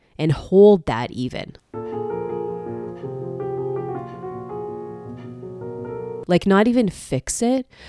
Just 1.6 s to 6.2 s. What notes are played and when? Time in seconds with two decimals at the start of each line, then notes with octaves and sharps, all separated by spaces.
1.74 A#2 A4
1.92 A#2 G#4
2.10 F3 A#4
2.29 F3 G#4
2.48 F3
2.66 A#2
2.84 F3
3.03 C3
3.21 F3
3.39 F3 G4
3.57 C3 G#4
3.76 F3 G4
3.88 F#4
3.94 A#2 F4
4.14 F3
4.23 F#4
4.32 A#2
4.49 F3 G#4
4.68 A#2
4.87 F3
5.05 B2
5.24 B2
5.42 F#3
5.61 B2 A#4
5.78 B2
5.85 A#4
5.89 A4
5.97 F#3